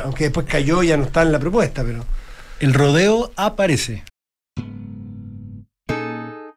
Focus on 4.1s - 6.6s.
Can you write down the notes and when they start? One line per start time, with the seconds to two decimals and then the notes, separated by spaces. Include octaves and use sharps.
4.57 F#1 G#2 B3
5.89 A#2 A#3 C#4 D#4 G#4 A4